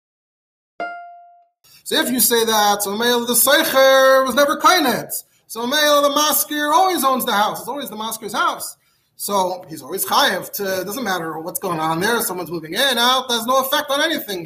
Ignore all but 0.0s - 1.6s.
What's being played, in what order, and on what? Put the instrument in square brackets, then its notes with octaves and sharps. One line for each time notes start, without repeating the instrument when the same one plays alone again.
[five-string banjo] F5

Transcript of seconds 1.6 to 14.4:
So if you say that, so male the seicher was never kainet. So male the maskir always owns the house. It's always the maskir's house. So he's always chayiv. To doesn't matter what's going on there. Someone's moving in out. There's no effect on anything.